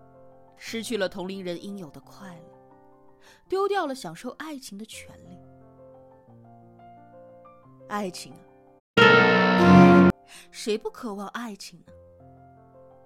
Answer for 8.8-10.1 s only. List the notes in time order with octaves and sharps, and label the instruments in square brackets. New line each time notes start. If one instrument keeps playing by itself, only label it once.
[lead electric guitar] B1 G#2 [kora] A4 A#4
[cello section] F#2 C#3 [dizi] F4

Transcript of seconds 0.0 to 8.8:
失去了同龄人应有的快乐，丢掉了享受爱情的权利。爱情啊，